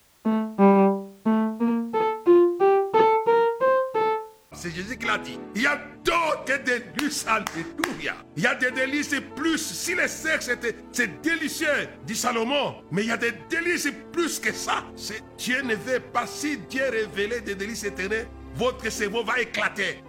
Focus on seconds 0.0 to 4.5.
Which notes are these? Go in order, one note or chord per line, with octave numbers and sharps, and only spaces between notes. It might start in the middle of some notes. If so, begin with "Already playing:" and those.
A3
G3
A3
A#3
A4
F4
G4
A4
A#4
C5
A4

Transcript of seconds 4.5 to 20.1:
C'est Jésus qui l'a dit. Il y a d'autres délices. Alléluia. Il y a des délices plus. Si le sexe était, c'est délicieux, dit Salomon. Mais il y a des délices plus que ça. Dieu ne veut pas. Si Dieu révélait des délices éternels, votre cerveau va éclater.